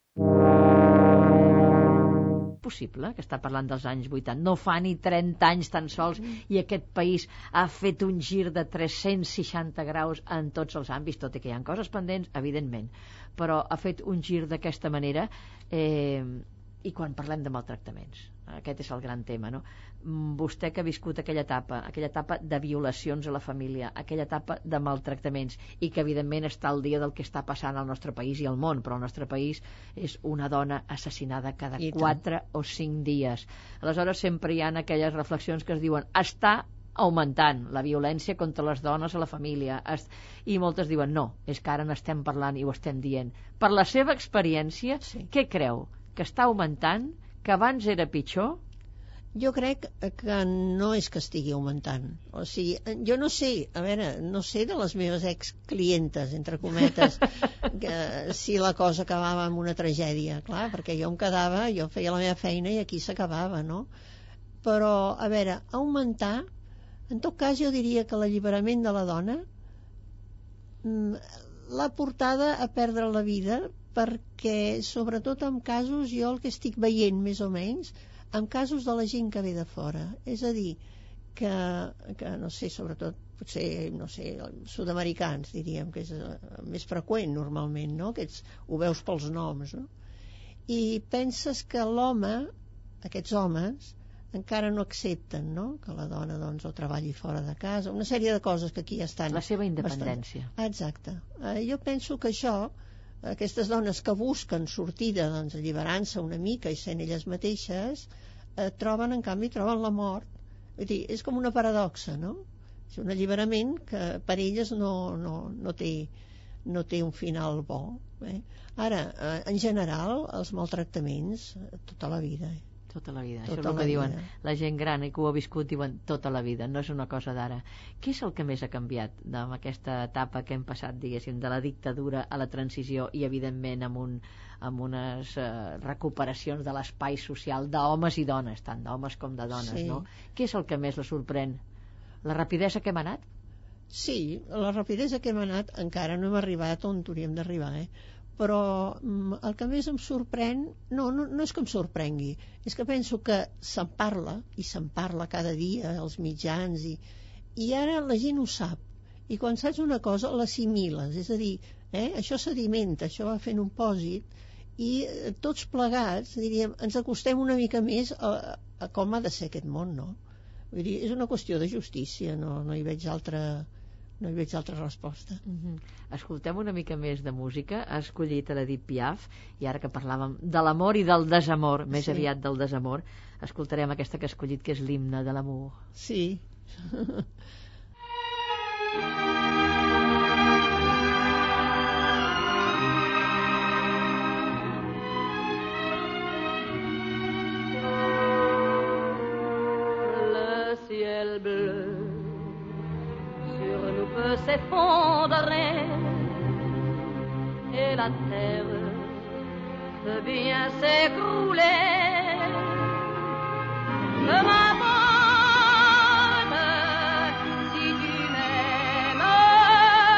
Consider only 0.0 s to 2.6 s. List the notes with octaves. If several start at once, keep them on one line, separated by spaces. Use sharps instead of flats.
G2 C3 D#3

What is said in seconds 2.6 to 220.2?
possible, que està parlant dels anys 80, no fa ni 30 anys tan sols i aquest país ha fet un gir de 360 graus en tots els àmbits, tot i que hi ha coses pendents, evidentment, però ha fet un gir d'aquesta manera eh, i quan parlem de maltractaments aquest és el gran tema no? Mm, vostè que ha viscut aquella etapa aquella etapa de violacions a la família aquella etapa de maltractaments i que evidentment està al dia del que està passant al nostre país i al món, però al nostre país és una dona assassinada cada I tant. 4 o 5 dies aleshores sempre hi ha aquelles reflexions que es diuen està augmentant la violència contra les dones a la família i moltes diuen no, és que ara n'estem parlant i ho estem dient per la seva experiència, Sí. què creu? que està augmentant, que abans era pitjor? Jo crec que no és que estigui augmentant. O sigui, jo no sé, a veure, no sé de les meves ex-clientes, entre cometes, que si la cosa acabava amb una tragèdia, clar, perquè jo em quedava, jo feia la meva feina i aquí s'acabava, no? Però, a veure, augmentar, en tot cas jo diria que l'alliberament de la dona mm, l'ha portada a perdre la vida perquè sobretot en casos jo el que estic veient més o menys en casos de la gent que ve de fora és a dir, que, que no sé, sobretot potser, no sé, sud-americans diríem que és eh, més freqüent normalment, no? Que ets, ho veus pels noms, no? I penses que l'home, aquests homes, encara no accepten no? que la dona doncs, o treballi fora de casa, una sèrie de coses que aquí estan... La seva independència. Bastant... Exacte. Eh, jo penso que això, aquestes dones que busquen sortida, doncs, alliberant-se una mica i sent elles mateixes, eh, troben, en canvi, troben la mort. Vull dir, és com una paradoxa, no? És un alliberament que per elles no, no, no, té, no té un final bo. Eh? Ara, eh, en general, els maltractaments, eh, tota la vida, eh? Tota la vida. Tota Això és el que diuen vida. la gent gran i que ho ha viscut, diuen tota la vida, no és una cosa d'ara. Què és el que més ha canviat amb aquesta etapa que hem passat, diguéssim, de la dictadura a la transició i, evidentment, amb, un, amb unes eh, recuperacions de l'espai social d'homes i dones, tant d'homes com de dones, Sí. no? Què és el que més la sorprèn? La rapidesa que hem anat? Sí, la rapidesa que hem anat encara no hem arribat on hauríem d'arribar, eh? Però mm, el que més em sorprèn no, no, no és que em sorprengui és que penso que se'n parla i se'n parla cada dia als mitjans i, i ara la gent ho sap i quan saps una cosa l'assimiles és a dir, eh, això sedimenta això va fent un pòsit i eh, tots plegats, diríem, ens acostem una mica més a, a com ha de ser aquest món, no? Vull dir, és una qüestió de justícia, no, no hi veig altra no hi veig altra resposta. Mm -hmm. Escoltem una mica més de música. Ha escollit a l'Edith Piaf, i ara que parlàvem de l'amor i del desamor, més Sí. aviat del desamor, escoltarem aquesta que ha escollit, que és l'himne de l'amor. Sí. s'effondrer. Et la terre peut bien s'écrouler. Je m'abonne si tu m'aimes,